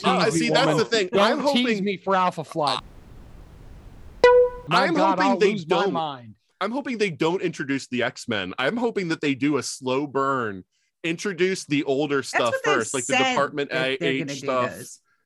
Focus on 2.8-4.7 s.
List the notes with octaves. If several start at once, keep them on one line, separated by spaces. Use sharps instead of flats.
B4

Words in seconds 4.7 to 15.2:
My I'm God, hoping I'll they lose don't. mind. I'm hoping they don't introduce the X-Men. I'm hoping that they do a slow burn, introduce the older stuff first, like the Department that A they're H gonna do stuff. those.